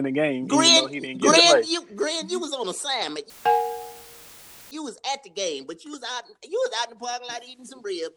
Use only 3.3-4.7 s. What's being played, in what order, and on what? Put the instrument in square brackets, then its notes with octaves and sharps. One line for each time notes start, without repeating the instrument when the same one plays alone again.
[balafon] A#4 F#5 G#5